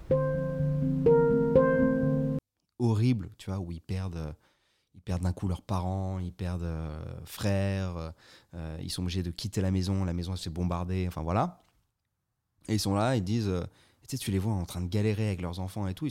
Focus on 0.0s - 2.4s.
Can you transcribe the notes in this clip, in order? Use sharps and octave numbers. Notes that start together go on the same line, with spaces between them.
D3 C5
F3 C4
D3
F3 C4
E3 A#4
A3 C4
E3 C5
A3 C4
D3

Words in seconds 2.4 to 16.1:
horribles, tu vois, où ils perdent, ils perdent d'un coup leurs parents, ils perdent frères, ils sont obligés de quitter la maison, la maison elle se fait bombarder, enfin voilà. Et ils sont là, ils disent, tu sais, tu les vois en train de galérer avec leurs enfants et tout, ils